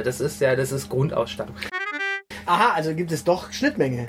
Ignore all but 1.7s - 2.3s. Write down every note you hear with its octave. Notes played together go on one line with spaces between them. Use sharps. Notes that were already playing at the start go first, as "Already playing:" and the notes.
F#4
G4
G#4
D4
G4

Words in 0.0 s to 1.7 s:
Das ist ja, das ist Grundausstattung.